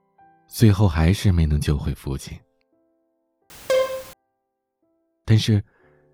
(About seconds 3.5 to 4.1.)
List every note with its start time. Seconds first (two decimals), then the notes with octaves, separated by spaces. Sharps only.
3.70 C5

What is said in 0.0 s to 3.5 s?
最后还是没能救回父亲。